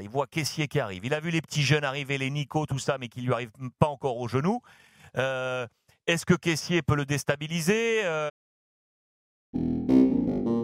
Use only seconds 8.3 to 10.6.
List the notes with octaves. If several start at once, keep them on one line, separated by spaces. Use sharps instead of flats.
E1
C2
A#1
G1
A#2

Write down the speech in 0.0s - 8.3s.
il voit Caissier qui arrive, il a vu les petits jeunes arriver, les Nico, tout ça, mais qui lui arrivent pas encore au genou. Euh, Est-ce que Caissier peut le déstabiliser?